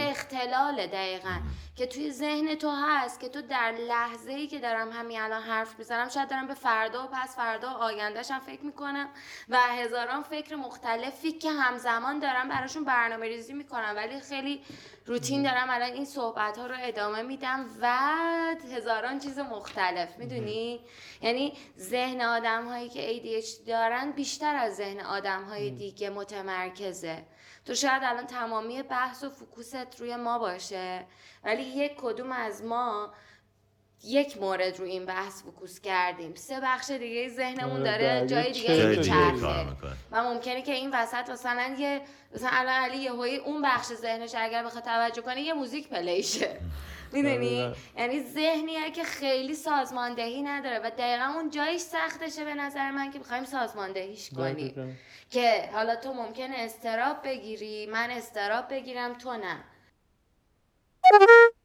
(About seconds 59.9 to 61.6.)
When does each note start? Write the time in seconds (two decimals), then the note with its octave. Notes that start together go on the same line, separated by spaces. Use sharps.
61.04 F#5
61.12 G#4
61.19 G4
61.27 A#4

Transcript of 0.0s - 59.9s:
اختلاله دقیقا. که توی ذهن تو هست که تو در لحظه ای که دارم همین الان حرف می‌زنم شاید دارم به فردا و پس فردا و آیندهشم فکر می‌کنم و هزاران فکر مختلفی که همزمان دارم براشون برنامه ریزی می‌کنم. ولی خیلی روتین دارم الان این صحبت ها رو ادامه میدم و هزاران چیز مختلف. می‌دونی؟ یعنی ذهن آدم هایی که ADHD دارن بیشتر از ذهن آدم های دیگه متمرکزه. تو شاید الان تمامی بحث و فکوست روی ما باشه ولی یک کدوم از ما یک مورد رو این بحث فکوس کردیم. سه بخش دیگه ذهنمون آره، داره جای دیگه میچرخه. و ممکنه که این وسط مثلا یه مثلا الان علی یه اون بخش ذهنش اگر بخواد توجه کنه یه موزیک پلیشه می‌دونی آره. یعنی ذهنیه که خیلی سازماندهی نداره و دقیقا اون جایش سختشه به نظر من که بخوایم سازماندهیش کنیم. دقیقاً. که حالا تو ممکنه استراب بگیری من استراب بگیرم تو نه.